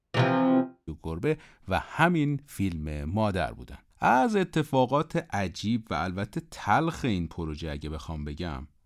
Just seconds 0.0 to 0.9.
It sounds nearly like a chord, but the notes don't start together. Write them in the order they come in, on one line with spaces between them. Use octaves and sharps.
E3 C3 F3